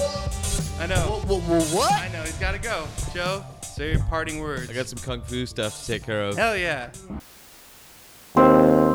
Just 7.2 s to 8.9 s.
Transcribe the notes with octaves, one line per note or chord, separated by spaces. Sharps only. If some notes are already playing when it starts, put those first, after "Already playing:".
D#2 C4